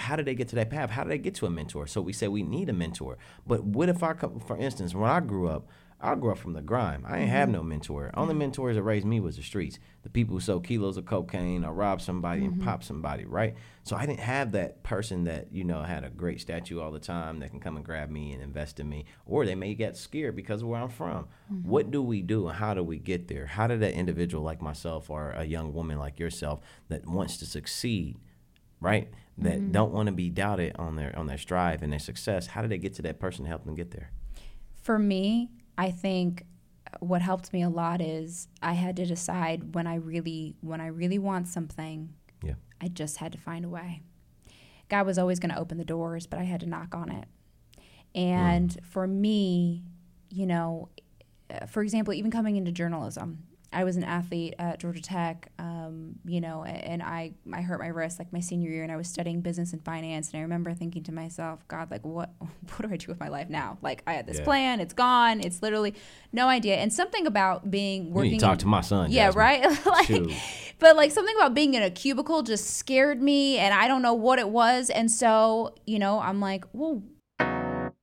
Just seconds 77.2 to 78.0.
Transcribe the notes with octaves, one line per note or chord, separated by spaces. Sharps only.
E2 A#2 C#3 F#3 B3 D#4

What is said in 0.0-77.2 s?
How do they get to that path? How do they get to a mentor? So we say we need a mentor. But what if i come for instance when i grew up I grew up from the grime. I ain't have no mentor. Only mm-hmm. mentors that raised me was the streets. The people who sold kilos of cocaine or robbed somebody and mm-hmm. pop somebody, right? So I didn't have that person that, you know, had a great statue all the time that can come and grab me and invest in me. Or they may get scared because of where I'm from. Mm-hmm. What do we do and how do we get there? How did that individual like myself or a young woman like yourself that wants to succeed, right? That don't want to be doubted on their on their strive and their success, how do they get to that person to help them get there? For me, I think what helped me a lot is I had to decide when I really when I really want something, Yeah. I just had to find a way. God was always going to open the doors, but I had to knock on it. Mm. And for me, you know, for example, even coming into journalism, I was an athlete at Georgia Tech, um, you know, and I, I hurt my wrist like my senior year, and I was studying business and finance. And I remember thinking to myself, God, like, what, what do I do with my life now? Like, I had this Yeah. plan, it's gone, it's literally no idea. And something about being You working. to talk to my son. Yeah, Jasmin. right. like, Shoot. but like something about being in a cubicle just scared me, and I don't know what it was. And so, you know, I'm like, well,